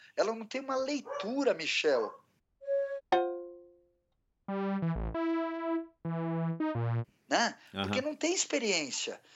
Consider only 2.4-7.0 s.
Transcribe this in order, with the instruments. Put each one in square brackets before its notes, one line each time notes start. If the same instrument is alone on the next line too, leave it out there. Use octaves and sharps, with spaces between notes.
[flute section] C#5
[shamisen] F4 C5 F#5
[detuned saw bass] G3
E3
A1
E4
E3
D#4
A#2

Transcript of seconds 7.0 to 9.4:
Né? Uhum. Porque não tem experiência.